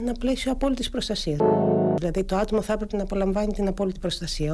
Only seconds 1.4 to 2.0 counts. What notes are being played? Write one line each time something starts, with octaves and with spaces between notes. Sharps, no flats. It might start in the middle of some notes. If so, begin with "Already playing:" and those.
Already playing: G#1 G#2 D#3 F#3 A3 A4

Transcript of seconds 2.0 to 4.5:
Δηλαδή, το άτομο θα έπρεπε να απολαμβάνει την απόλυτη προστασία.